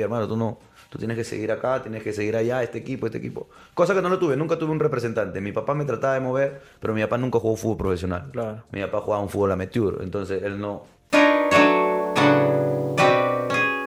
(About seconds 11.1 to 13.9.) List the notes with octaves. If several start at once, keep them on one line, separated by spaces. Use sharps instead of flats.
D4 D#4 F4 A#4 B4 C#5
F#3 A3 D4 F#4 C#5
A2 C#3 F#3 B3 D4 F#5
B2 C4 F#4 G4 B4 D5
C#4 G#4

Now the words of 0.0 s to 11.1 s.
diga, hermano, tú no, tú tienes que seguir acá, tienes que seguir allá, este equipo, este equipo. Cosa que no lo tuve, nunca tuve un representante. Mi papá me trataba de mover, pero mi papá nunca jugó fútbol profesional. Claro. Mi papá jugaba un fútbol amateur, entonces él no,